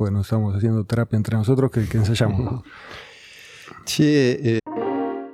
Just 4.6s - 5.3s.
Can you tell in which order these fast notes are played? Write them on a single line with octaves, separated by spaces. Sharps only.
D#4 F4 A#3 G4 C#4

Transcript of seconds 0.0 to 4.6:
que nos estamos haciendo terapia entre nosotros que, que ensayamos. Che,